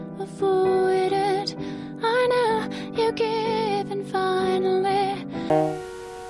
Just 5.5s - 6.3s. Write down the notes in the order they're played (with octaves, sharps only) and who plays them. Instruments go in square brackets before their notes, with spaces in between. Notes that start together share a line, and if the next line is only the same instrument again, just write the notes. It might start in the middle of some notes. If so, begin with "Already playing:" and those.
Already playing: [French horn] D#3 [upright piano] F#4 A#4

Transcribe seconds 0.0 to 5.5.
avoid it. I know you give and finally